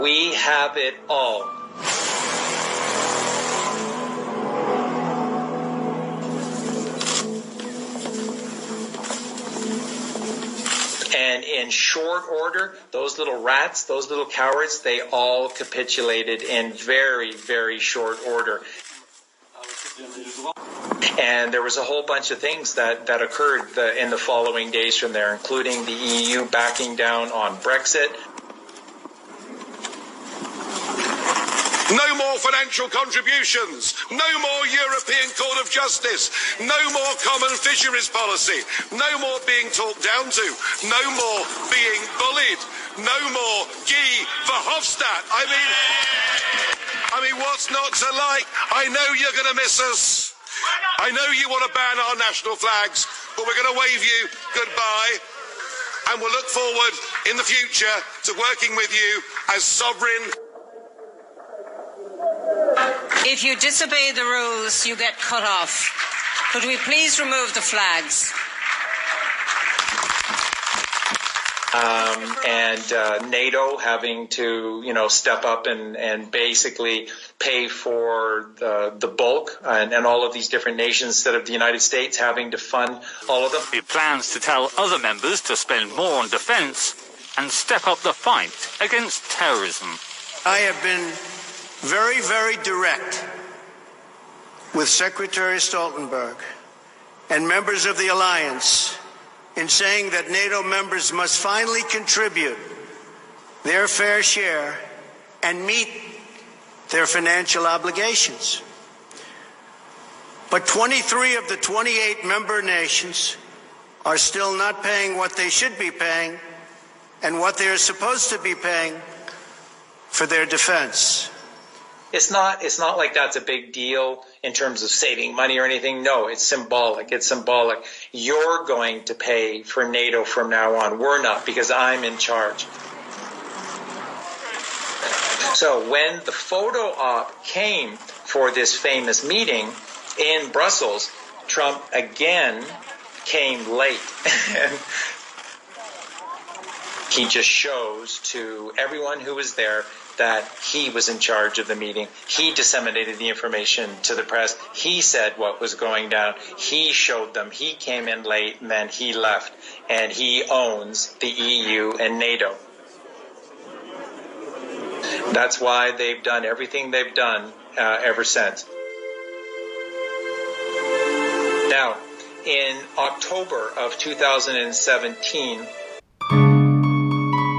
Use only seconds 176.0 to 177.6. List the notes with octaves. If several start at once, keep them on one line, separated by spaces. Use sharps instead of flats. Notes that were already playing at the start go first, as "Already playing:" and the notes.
D6
C#3 G#3 B3 D4 C#6
C#6
C#6
B5
C#6